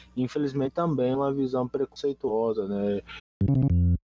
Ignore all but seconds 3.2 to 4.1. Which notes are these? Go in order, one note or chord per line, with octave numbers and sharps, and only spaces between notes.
G2
C#3
C3
C#3
F2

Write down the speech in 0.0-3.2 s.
infelizmente também é uma visão preconceituosa, né?